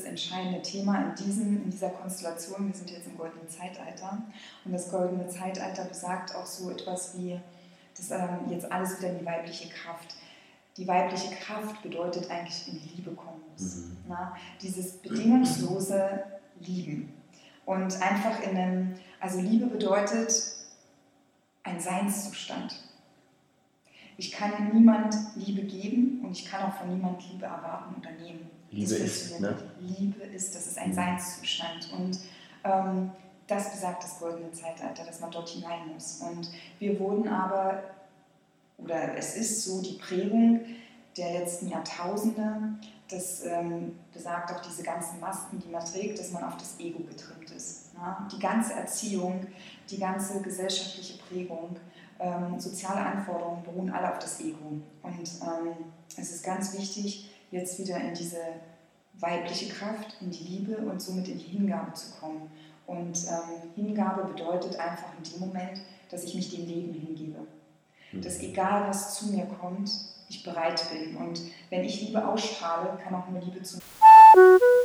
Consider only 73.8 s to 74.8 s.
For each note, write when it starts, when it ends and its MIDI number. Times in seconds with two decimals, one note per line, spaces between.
74.02 74.36 81
74.36 74.56 66
74.61 74.80 71